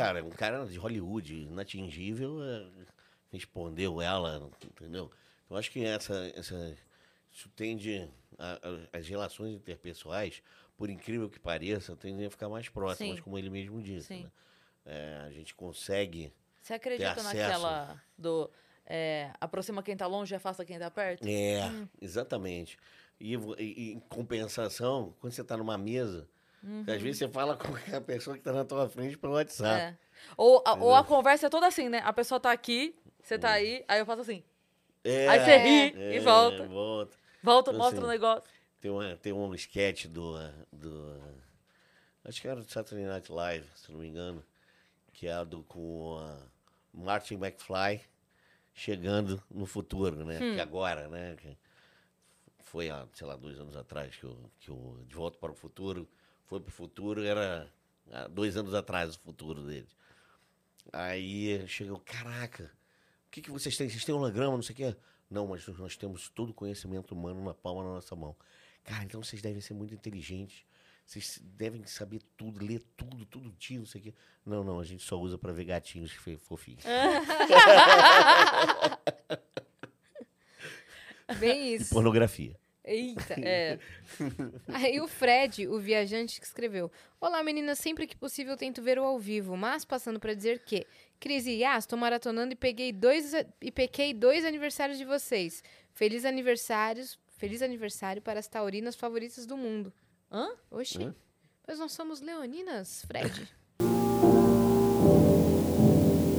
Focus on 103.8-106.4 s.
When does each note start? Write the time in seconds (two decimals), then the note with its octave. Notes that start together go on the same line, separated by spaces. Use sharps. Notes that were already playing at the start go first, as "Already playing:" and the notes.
Already playing: C2 A#2 F3
104.22 C2 A#2 F3
105.00 F1 E2 D3 G3
105.77 F1 E2 D3 G3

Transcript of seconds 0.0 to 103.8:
cara, um cara de Hollywood, inatingível, é, respondeu ela, entendeu? Eu acho que essa, essa isso tende a- a- as relações interpessoais, por incrível que pareça, tendem a ficar mais próximas, Sim. como ele mesmo disse. Né? É, a gente consegue. Você acredita naquela do é, aproxima quem tá longe e afasta quem tá perto? É, Hum. exatamente. E- e em compensação, quando você está numa mesa, às vezes você fala com a pessoa que está na tua frente pelo WhatsApp. É. Ou, a, ou a conversa é toda assim, né? A pessoa tá aqui, você tá aí, aí eu faço assim. É, Aí você ri é, e volta. volta. Volta, Então, mostra assim, o negócio. Tem, uma, tem um sketch do, do. Acho que era do Saturday Night Live, se não me engano. Que é do com a Martin McFly chegando no futuro, né? Hum. Que agora, né? que foi há, sei lá, dois anos atrás que o, que o De Volta para o Futuro foi para o futuro, era há dois anos atrás o futuro dele. Aí chegou, caraca, o que, que vocês têm? Vocês têm holograma, não sei o quê? Não, mas nós temos todo o conhecimento humano na palma da nossa mão. Cara, então vocês devem ser muito inteligentes. Vocês devem saber tudo, ler tudo, tudo tio, não sei o quê. Não, não, a gente só usa pra ver gatinhos fofinhos. Bem E isso. pornografia. Eita. É. Aí o Fred, o viajante, que escreveu: Olá, meninas, sempre que possível tento ver o ao vivo, mas passando pra dizer que Cris e Yas, tô maratonando e peguei dois e pequei dois aniversários de vocês. Feliz aniversários, feliz aniversário para as taurinas favoritas do mundo. Hã? Oxi. Hã? Mas nós somos leoninas, Fred.